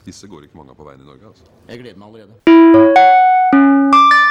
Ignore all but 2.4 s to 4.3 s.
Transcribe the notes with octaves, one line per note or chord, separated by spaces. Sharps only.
E4
C#5
F#5
C#4
D6
A6